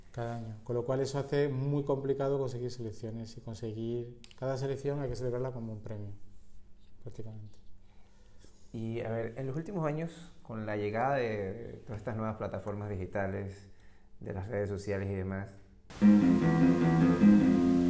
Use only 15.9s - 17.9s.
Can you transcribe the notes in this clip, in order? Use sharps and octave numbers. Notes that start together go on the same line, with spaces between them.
G#2
F2
E2
F2
E2
F2
G#2
F2